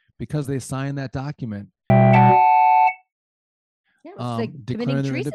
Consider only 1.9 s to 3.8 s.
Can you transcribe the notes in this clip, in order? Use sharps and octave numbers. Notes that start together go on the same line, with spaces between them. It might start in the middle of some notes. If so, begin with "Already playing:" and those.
Already playing: B2 G3 E5 G5
F#5 A5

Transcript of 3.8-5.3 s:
yeah, it's um, like committing treason.